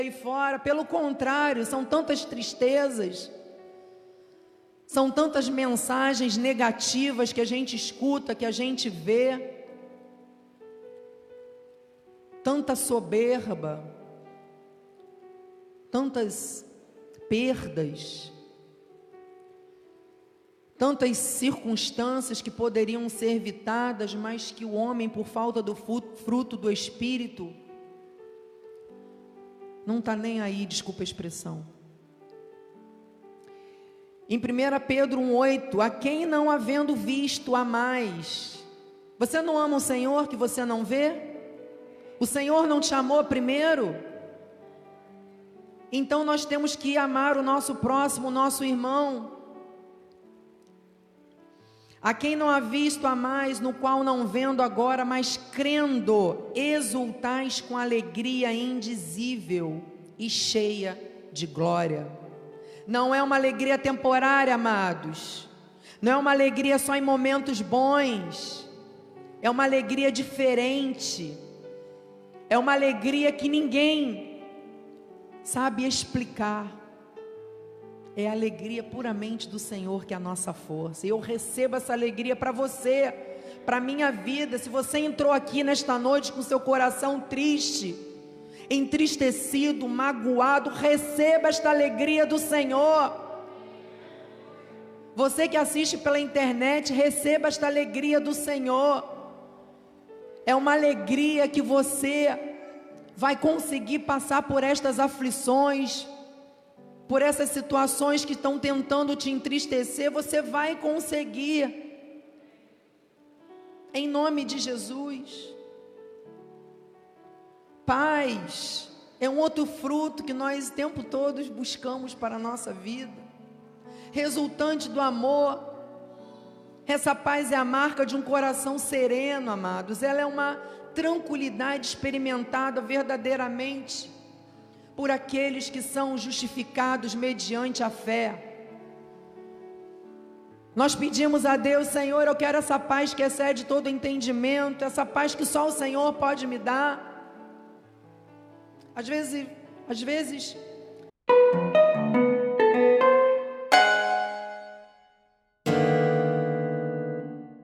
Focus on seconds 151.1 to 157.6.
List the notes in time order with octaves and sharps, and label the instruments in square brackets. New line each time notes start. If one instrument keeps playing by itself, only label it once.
[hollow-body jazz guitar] B4
F2
D#5
D2
B3
A4
B3
C5
[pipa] G#3 F#5
[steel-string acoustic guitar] D3 D#3 A#3 B3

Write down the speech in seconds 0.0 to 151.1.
aí fora, pelo contrário, são tantas tristezas, são tantas mensagens negativas que a gente escuta, que a gente vê, tanta soberba, tantas perdas, tantas circunstâncias que poderiam ser evitadas, mas que o homem, por falta do fruto do Espírito, não está nem aí, desculpa a expressão. Em 1 Pedro 1,8: A quem não havendo visto a mais, você não ama o Senhor que você não vê? O Senhor não te chamou primeiro? Então nós temos que amar o nosso próximo, o nosso irmão, a quem não há visto a mais, no qual não vendo agora, mas crendo, exultais com alegria indizível e cheia de glória. Não é uma alegria temporária, amados. Não é uma alegria só em momentos bons. É uma alegria diferente. É uma alegria que ninguém sabe explicar. É a alegria puramente do Senhor que é a nossa força. E eu recebo essa alegria para você, para minha vida. Se você entrou aqui nesta noite com seu coração triste, entristecido, magoado, receba esta alegria do Senhor. Você que assiste pela internet, receba esta alegria do Senhor. É uma alegria que você vai conseguir passar por estas aflições por essas situações que estão tentando te entristecer, você vai conseguir. Em nome de Jesus. Paz é um outro fruto que nós o tempo todo buscamos para a nossa vida, resultante do amor. Essa paz é a marca de um coração sereno, amados. Ela é uma tranquilidade experimentada verdadeiramente por aqueles que são justificados mediante a fé. Nós pedimos a Deus, Senhor, eu quero essa paz que excede todo entendimento, essa paz que só o Senhor pode me dar. Às vezes, às vezes